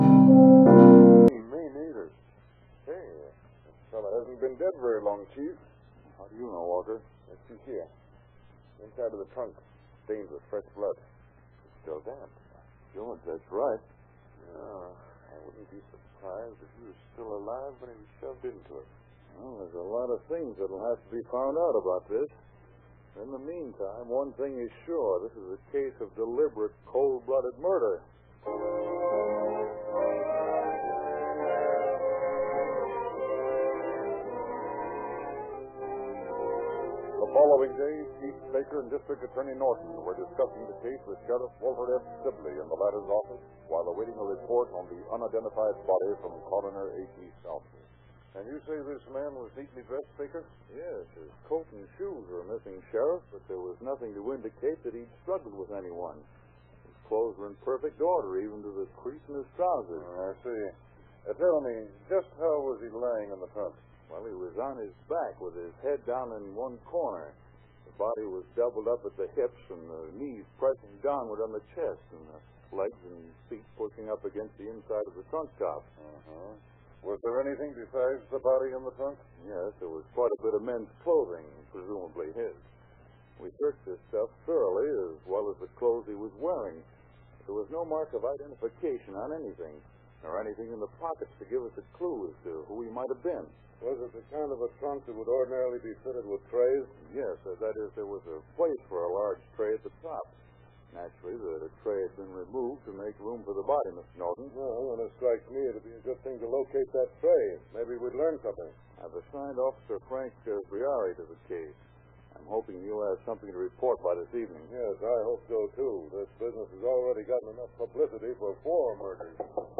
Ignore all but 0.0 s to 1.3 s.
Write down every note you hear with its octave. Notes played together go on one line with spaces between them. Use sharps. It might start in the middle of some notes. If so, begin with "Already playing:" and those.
Already playing: C3 D#3 G3
C4
C3 G3 A#3 D4 F4